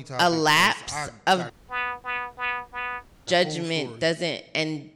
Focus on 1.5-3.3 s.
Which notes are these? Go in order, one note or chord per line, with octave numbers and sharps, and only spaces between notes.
B3
B3
B3
B3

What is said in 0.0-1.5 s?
topic. A lapse I of